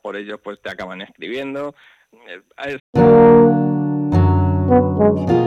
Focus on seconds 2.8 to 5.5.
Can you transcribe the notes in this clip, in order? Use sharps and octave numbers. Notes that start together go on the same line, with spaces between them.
D3 F#3 A#3 D4
F#2 D3 F#3
B3
G#3
B2 A#3 F4 G#4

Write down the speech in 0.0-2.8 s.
por ellos, pues te acaban escribiendo. Eh,